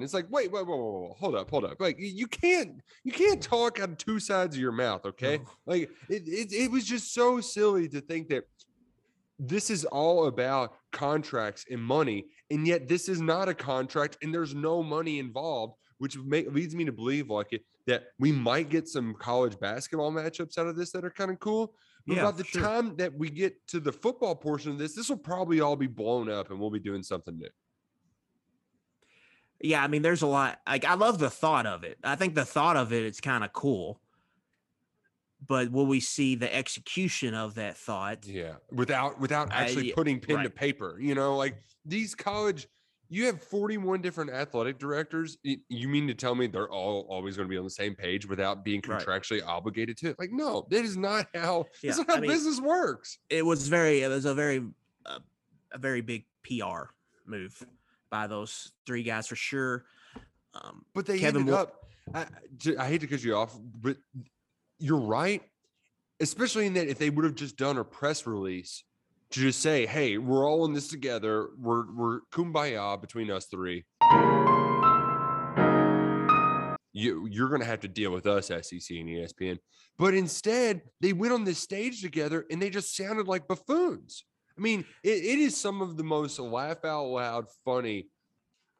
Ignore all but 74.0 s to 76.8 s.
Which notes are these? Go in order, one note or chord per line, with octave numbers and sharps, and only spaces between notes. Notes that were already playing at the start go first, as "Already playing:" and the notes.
A#5
C#3 E3 G3 A#3 C#4 B5
C6
E6
C#3 F#3 A#3 D#4
D#6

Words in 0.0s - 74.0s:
It's like, wait, wait, wait, wait, wait, hold up, hold up. Like you can't, you can't talk out of two sides of your mouth. Okay, like it, it, it was just so silly to think that this is all about contracts and money, and yet this is not a contract, and there's no money involved, which make, leads me to believe like it that we might get some college basketball matchups out of this that are kind of cool. But Yeah, about the sure. time that we get to the football portion of this, this will probably all be blown up, and we'll be doing something new. Yeah, I mean, there's a lot. Like, I love the thought of it. I think the thought of it is kind of cool. But will we see the execution of that thought? Yeah, without without actually yeah, putting pen to paper. You know, like these college, you have 41 different athletic directors. You mean to tell me they're all always going to be on the same page without being Right. contractually obligated to it? Like, no, that is not how Yeah, not how I mean- business works. It was very. It was a very, uh, a very big PR move by those three guys for sure. Um, But they Kevin ended up. I, I hate to cut you off, but you're right. Especially in that if they would have just done a press release to just say, "Hey, we're all in this together. We're we're kumbaya between us three.